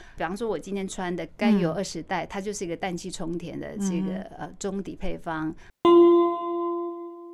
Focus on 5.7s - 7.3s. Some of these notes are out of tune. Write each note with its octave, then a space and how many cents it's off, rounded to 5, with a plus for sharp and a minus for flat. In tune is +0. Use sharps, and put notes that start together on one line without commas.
F4 -25 C6 -30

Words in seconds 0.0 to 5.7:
比方说，我今天穿的甘油二十代，它就是一个氮气充填的这个呃中底配方。